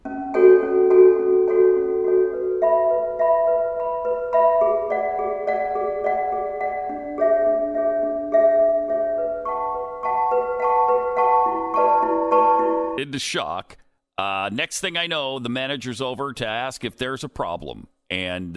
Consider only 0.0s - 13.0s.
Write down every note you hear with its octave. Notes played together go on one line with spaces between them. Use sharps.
C#4
F#4 A4 C#5 G#5
C#4
F#4 A4 C#5 G#5
C#4
F#4 A4 C#5 G#5
C#4
F#4 A4 C#5 G#5
B4
E5 B5
B4
E5 B5
B4
E5 B5
B4
E5 B5
G#4
D5 F#5
G#4
D5 F#5
G#4
D5 F#5
G#4
D5 F#5
D4
G#4 C#5 E5
D4
G#4 C#5 E5
D4
G#4 C#5 E5
D4
G#4 C#5 E5
B4
F#5 A5 C#6
B4
F#5 A5 C#6
B4
F#5 A5 C#6
B4
F#5 A5 C#6
E4
B4 D5 A5 C#6
E4
B4 D5 A5 C#6
E4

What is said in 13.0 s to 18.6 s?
into shock. Uh, next thing I know, the manager's over to ask if there's a problem, and